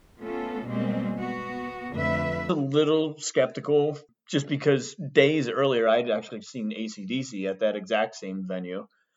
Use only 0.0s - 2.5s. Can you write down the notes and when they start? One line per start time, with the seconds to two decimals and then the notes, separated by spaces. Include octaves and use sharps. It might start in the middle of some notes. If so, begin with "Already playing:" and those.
0.19 A3 B3 C#4 F4 A4
0.67 B2 G3 G#3 A#3 C4
1.19 B3 F#4
1.95 F2 D3 A3 B4 E5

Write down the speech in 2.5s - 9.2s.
a little skeptical just because days earlier I'd actually seen ACDC at that exact same venue.